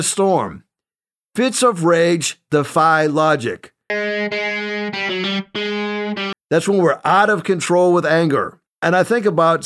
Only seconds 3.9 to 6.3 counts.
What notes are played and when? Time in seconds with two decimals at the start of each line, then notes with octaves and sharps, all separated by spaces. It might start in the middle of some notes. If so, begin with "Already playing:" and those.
Already playing: G#3
4.32 G#3
4.93 G3
5.09 F#3
5.24 G3
5.56 G#3
6.17 G3